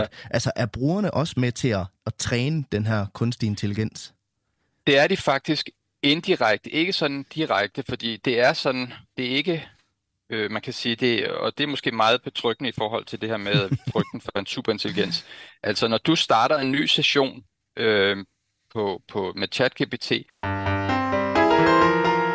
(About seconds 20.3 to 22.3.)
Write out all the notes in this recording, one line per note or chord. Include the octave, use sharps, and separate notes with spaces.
G2
G2
C4
G3
E4 G#4 G#5
A#4 A#5
E3
C5 C6
F3 A#4 A#5
F4 A#4 A#5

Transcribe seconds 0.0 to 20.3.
Ja. Altså er brugerne også med til at, at træne den her kunstig intelligens? Det er de faktisk indirekte, ikke sådan direkte, fordi det er sådan, det er ikke, øh, man kan sige det, og det er måske meget betryggende i forhold til det her med frygten for en superintelligens. Altså når du starter en ny session øh, på, på, med ChatGPT,